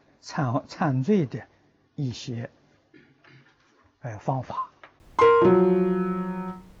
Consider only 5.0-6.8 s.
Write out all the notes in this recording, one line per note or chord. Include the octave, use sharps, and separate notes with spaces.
A#4 C6
F3 F#3